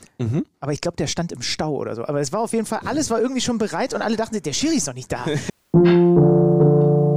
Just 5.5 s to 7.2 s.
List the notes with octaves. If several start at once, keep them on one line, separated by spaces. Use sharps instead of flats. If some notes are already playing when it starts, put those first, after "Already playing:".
F3
D3
D3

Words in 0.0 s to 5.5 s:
Mhm. aber ich glaube, der stand im Stau oder so. Aber es war auf jeden Fall, alles war irgendwie schon bereit und alle dachten, der Schiri ist noch nicht da.